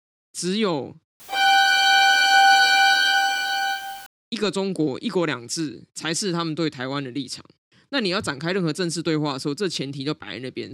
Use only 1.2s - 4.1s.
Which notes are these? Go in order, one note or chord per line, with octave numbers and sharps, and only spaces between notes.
G5 F#6